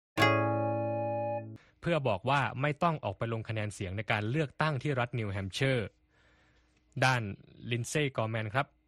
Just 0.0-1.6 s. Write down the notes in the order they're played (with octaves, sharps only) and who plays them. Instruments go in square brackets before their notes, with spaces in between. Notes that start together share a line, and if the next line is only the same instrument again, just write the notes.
[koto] A2 C#4 G#4 [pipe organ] D5 G#5